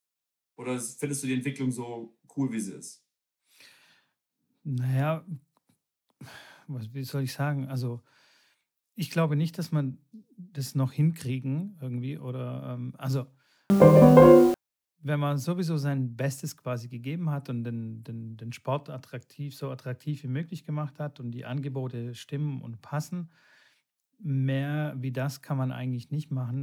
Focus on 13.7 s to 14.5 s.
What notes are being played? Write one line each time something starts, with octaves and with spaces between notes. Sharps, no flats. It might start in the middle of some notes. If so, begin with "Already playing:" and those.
Already playing: G3
D#3 C5 D5
D5
B3 C#5
C5
F4 C#5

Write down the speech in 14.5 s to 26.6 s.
wenn man sowieso sein Bestes quasi gegeben hat und den, den, den Sport attraktiv, so attraktiv wie möglich gemacht hat und die Angebote stimmen und passen, mehr wie das kann man eigentlich nicht machen.